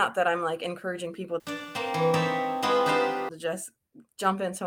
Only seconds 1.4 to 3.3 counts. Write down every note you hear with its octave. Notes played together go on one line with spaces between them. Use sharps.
D4 D5
A#3 C4
E3
C4 D#4 C#5 D5 E5 A5
G#3 B3 C4 E4 F4
D4 D#4 G4 B4 C5 F5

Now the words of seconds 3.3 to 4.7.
to just jump into